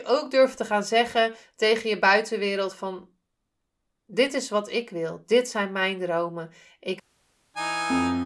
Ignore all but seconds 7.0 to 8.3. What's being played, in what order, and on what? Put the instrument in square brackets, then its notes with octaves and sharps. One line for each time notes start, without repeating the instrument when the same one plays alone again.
[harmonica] E3 D#4 G#5
[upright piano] F2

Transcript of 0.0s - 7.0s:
ook durft te gaan zeggen tegen je buitenwereld van dit is wat ik wil. Dit zijn mijn dromen. Ik